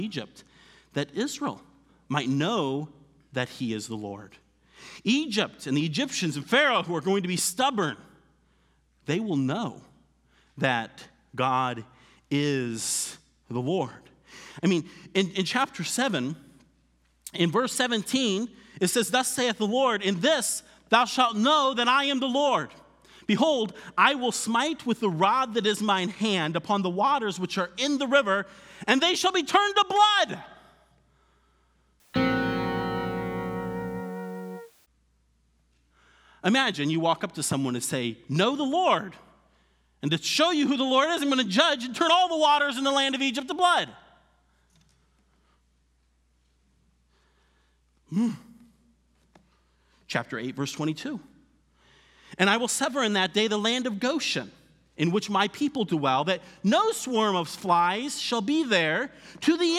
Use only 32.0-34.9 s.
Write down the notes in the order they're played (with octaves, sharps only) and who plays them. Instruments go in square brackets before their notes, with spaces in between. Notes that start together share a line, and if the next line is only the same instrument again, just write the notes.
[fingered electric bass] A#1 A2 [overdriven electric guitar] F#3 [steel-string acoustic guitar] C4 [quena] A#4